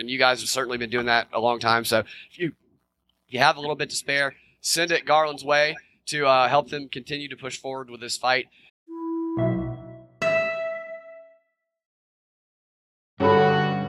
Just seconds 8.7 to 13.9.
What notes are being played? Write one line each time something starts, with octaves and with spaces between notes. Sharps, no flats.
E4
B1 E5
E5
G2 D3 C#4 F#4 A4 B5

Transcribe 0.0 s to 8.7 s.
and you guys have certainly been doing that a long time. So if you you have a little bit to spare, send it Garland's way to uh, help them continue to push forward with this fight.